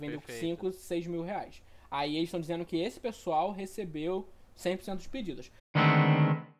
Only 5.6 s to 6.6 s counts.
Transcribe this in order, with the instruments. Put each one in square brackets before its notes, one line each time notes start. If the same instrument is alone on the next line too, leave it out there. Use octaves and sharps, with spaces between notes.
[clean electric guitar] D3 D#3 G#3 A3 B3 C4